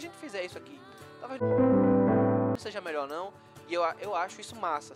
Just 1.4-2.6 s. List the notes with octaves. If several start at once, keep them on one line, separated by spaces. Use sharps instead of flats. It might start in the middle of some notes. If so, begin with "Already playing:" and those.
Already playing: A2 B4
B4
C4 C5
G3 D4
B4
A2 B4